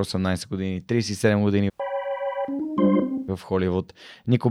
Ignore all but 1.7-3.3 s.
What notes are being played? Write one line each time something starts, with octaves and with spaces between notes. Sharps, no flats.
C#5 G5 B5
C#4
D#4
G3 G#3 D4 F4 C5 C6
C4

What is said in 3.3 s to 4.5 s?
в Холивуд, Нико